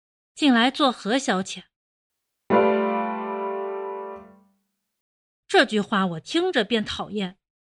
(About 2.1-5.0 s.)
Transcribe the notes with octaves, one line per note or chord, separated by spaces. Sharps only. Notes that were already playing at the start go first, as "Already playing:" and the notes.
G3 A3 F4 B4 D5 F5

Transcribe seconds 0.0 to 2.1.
：“近来做何消遣？”